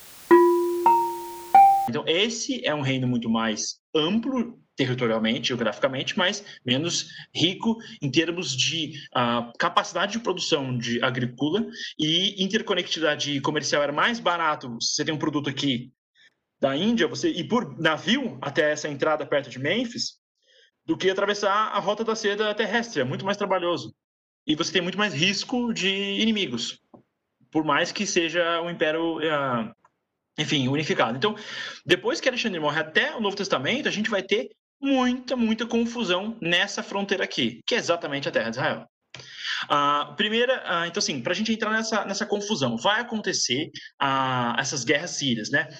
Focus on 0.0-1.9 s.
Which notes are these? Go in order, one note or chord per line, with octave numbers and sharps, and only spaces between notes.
F4
A#5
G5